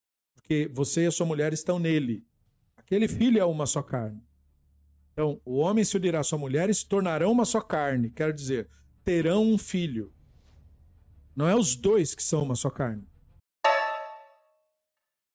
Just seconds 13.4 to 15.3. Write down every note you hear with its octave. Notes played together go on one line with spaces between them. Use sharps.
C#5 D#5 E5 A5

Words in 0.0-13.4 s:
Porque você e a sua mulher estão nele. Aquele filho é uma só carne. Então, o homem se unirá à sua mulher e se tornarão uma só carne. Quer dizer, terão um filho. Não é os dois que são uma só carne.